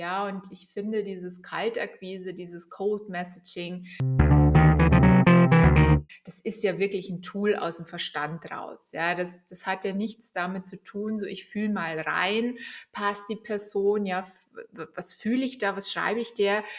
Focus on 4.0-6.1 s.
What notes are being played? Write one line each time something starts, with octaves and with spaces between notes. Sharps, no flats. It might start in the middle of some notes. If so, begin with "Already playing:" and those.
Already playing: C3
D2
D3
D2 D#3
E3
C3 F3
F#3
C3 F3
E3
D2
D#3